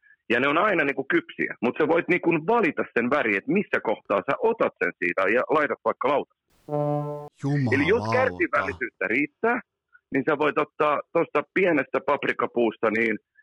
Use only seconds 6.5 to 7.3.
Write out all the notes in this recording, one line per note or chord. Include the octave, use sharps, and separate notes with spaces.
D3